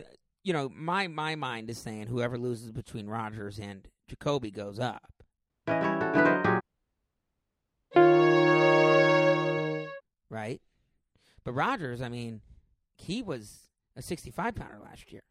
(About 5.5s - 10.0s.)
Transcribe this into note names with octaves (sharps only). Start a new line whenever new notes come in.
E3 C#4 D#5
G3 E4 C#5
F#4 A4
D3 E3 B3 B4
F#3 A#4 C5 D#5
A#2 F#3 G4 G#4
D#3 F4 C#5